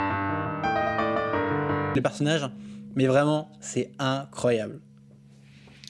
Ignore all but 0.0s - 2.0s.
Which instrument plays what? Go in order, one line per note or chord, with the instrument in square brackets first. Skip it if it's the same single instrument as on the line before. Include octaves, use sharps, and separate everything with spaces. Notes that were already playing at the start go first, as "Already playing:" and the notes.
Already playing: [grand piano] G2 A5
G2
D#3
G2
A2 G5
D#5
A2
D#5
A2 D5
A2 D5
G2 A#4
D3
G2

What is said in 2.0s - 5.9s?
les personnages. Mais vraiment, c'est incroyable.